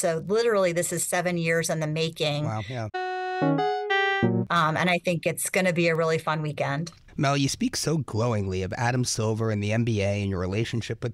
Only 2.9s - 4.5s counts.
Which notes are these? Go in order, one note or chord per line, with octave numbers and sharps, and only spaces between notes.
F#4
D#3 C#4
G#4 F#5
G4
A#2 F#3